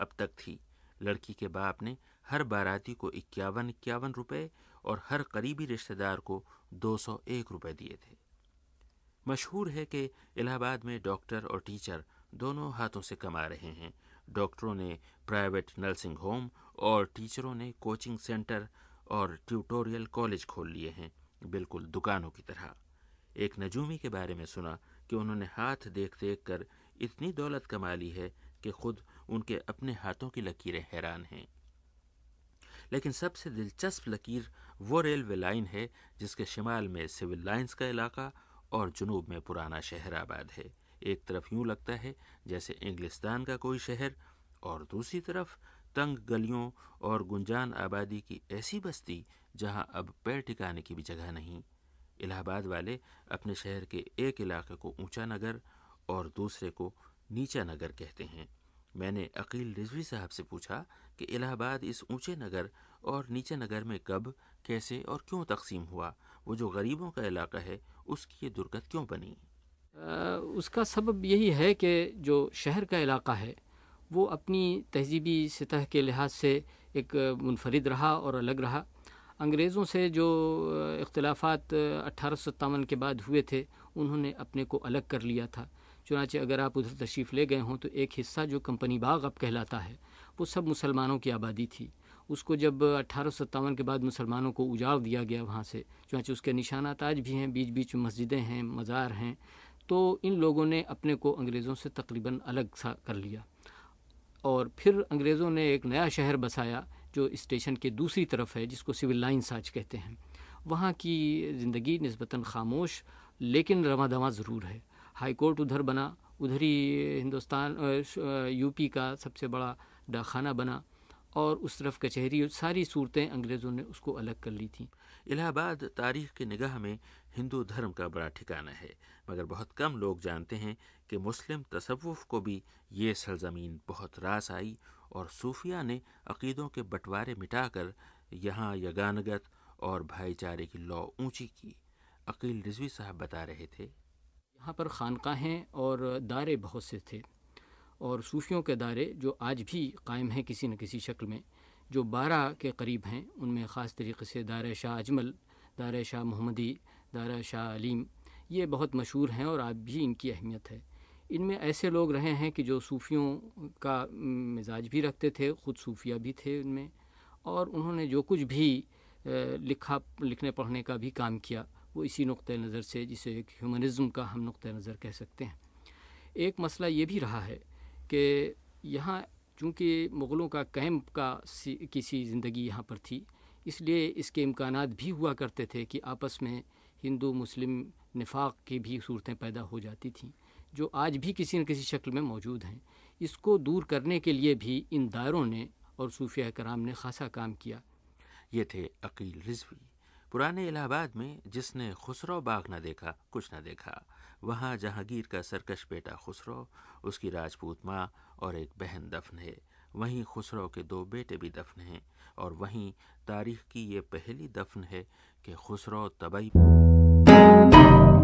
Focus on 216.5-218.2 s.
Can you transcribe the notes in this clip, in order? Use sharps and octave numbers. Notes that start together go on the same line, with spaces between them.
E2
F#2 G#3 C4
F#1 D#2 C3 D#4 B5